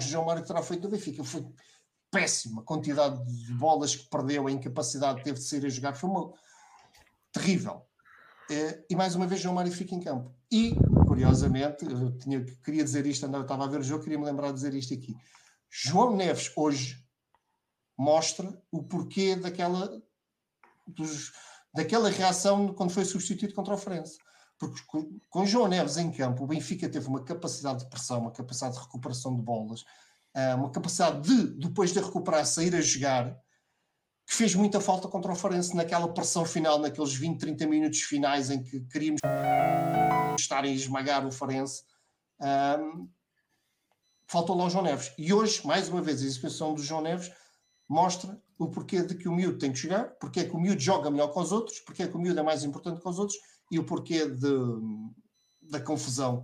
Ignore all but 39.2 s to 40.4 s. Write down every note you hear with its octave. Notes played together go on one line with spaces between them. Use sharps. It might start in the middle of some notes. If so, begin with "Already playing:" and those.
C#3 D#5
F#5
F5
E3 E5
A3 F#5
B5